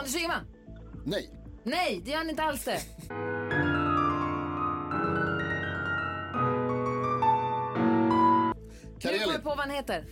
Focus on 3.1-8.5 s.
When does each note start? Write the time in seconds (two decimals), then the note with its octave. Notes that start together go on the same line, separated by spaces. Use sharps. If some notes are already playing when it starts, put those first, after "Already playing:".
Already playing: G#2 E3 G#3 B3 F#6
3.50 F2 D3 F3 G#6
3.63 F6
3.75 E6
3.86 D#6
3.97 D6
4.10 C6
4.21 C#6
4.57 D#6
4.91 F#2 C#3 E3 G3 E6
5.04 E6
5.16 F#6
5.27 F6
5.39 A#6
5.50 A#6
5.63 G6
5.75 F6
5.86 F6
5.98 E6
6.34 B2 G#3 B3 D#6
6.69 C#6
6.86 C#6
7.03 D6
7.22 A5
7.75 A2 F#3 A#3
8.11 B5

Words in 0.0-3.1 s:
Anders Ygeman? Nej. Nej, det gör han inte alls det.